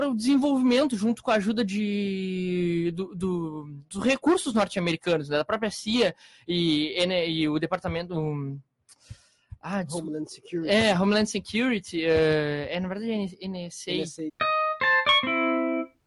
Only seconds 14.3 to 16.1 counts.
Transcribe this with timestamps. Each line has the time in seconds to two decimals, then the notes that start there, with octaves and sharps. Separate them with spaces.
14.41 D#5
14.81 C5 A5
15.06 D5 C#6
15.23 C4 E4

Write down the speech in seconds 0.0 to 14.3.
o desenvolvimento, junto com a ajuda de, do, do, dos recursos norte-americanos, né, da própria CIA e, e, o departamento. Ah, des- Homeland Security. é, Homeland Security, é, é, na verdade é NSA, NSA,